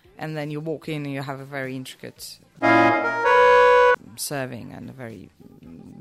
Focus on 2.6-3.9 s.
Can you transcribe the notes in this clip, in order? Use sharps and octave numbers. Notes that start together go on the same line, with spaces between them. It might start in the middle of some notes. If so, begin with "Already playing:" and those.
A#2 C#4 E4 D#5 F5
A#4
B4 C#5